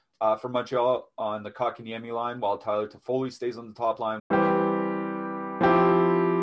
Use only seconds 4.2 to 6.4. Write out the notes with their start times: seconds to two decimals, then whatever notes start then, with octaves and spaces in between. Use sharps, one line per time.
4.30 E3 G3 C4 G4
5.61 F3 C4 E4 G4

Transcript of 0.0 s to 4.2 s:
uh, for Montreal on the Kotkaniemi line, while Tyler Toffoli stays on the top line